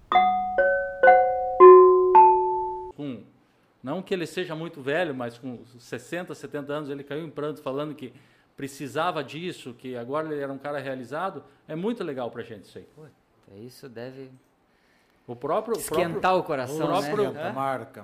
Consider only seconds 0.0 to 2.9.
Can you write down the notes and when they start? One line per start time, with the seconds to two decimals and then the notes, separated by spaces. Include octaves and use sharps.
0.12 F#5 D#6
0.58 C#5
1.03 C5 F#5
1.60 F#4
2.15 A5